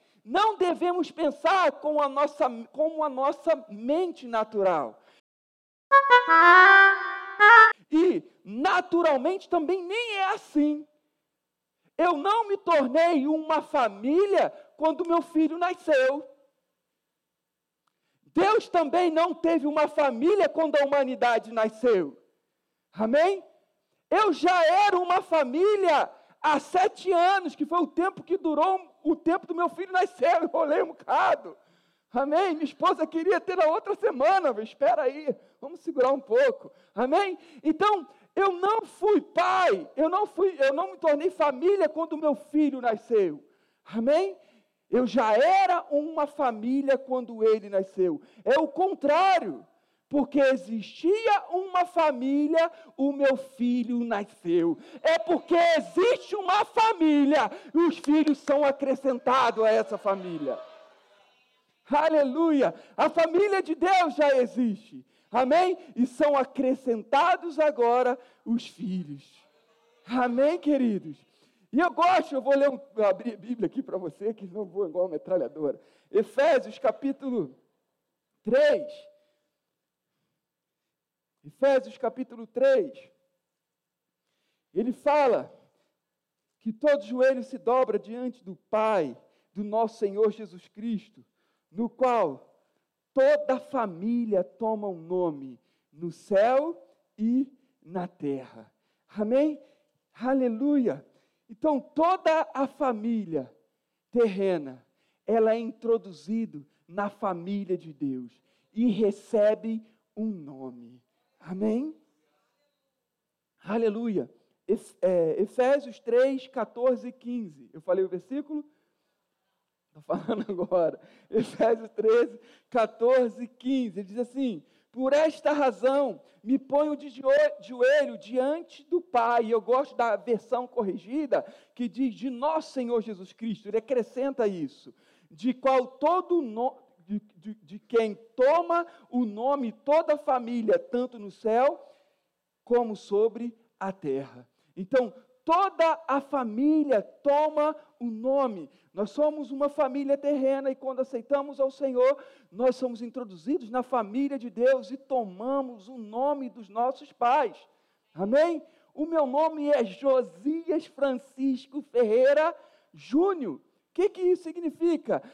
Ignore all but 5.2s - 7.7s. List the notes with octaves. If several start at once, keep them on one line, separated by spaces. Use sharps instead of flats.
C#5
B4
E4
F4
F#4
G4
G#4
A#4
A4